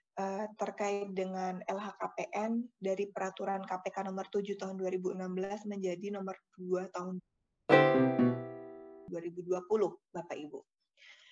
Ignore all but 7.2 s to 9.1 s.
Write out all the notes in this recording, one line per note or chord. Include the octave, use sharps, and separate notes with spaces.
D3 B3 E4 G4 C5
C3
B2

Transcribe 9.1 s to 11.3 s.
2020, Bapak Ibu.